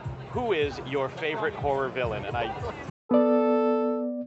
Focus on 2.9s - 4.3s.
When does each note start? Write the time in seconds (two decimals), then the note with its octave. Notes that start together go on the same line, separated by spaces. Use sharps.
3.11 B3 A4 D5